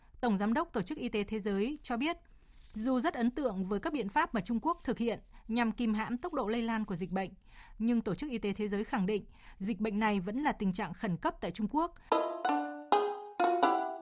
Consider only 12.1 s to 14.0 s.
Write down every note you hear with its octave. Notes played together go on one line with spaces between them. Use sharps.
E4 F4 D#5
D4 F#5
G#4 G5
F4 F#4
E4 G4 F#5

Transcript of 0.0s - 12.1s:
Tổng Giám đốc Tổ chức Y tế Thế giới cho biết, dù rất ấn tượng với các biện pháp mà Trung Quốc thực hiện nhằm kìm hãm tốc độ lây lan của dịch bệnh, nhưng Tổ chức Y tế Thế giới khẳng định dịch bệnh này vẫn là tình trạng khẩn cấp tại Trung Quốc